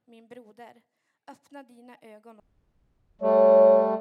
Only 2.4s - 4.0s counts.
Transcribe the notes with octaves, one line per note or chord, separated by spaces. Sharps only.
G3 A3 C#5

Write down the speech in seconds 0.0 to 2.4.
min broder, öppna dina ögon